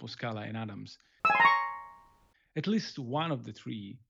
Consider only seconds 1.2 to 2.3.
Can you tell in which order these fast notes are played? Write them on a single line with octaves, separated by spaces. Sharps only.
E6 G#5 C6 A#5 C#6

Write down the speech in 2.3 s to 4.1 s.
at least one of the three,